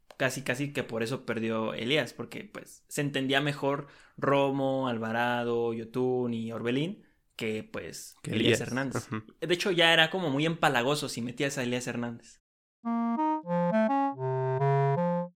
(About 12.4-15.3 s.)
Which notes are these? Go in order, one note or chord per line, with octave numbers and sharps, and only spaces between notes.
A#3
D#4
F3
A3
C#4
C3
C#3
F3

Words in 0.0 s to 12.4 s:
casi casi que por eso perdió Elías, porque pues se entendía mejor Romo, Alvarado, Yotun y Orbelín que pues Que Elías, Elías. Hernández. De hecho ya era como muy empalagoso si metías a Elías Hernández.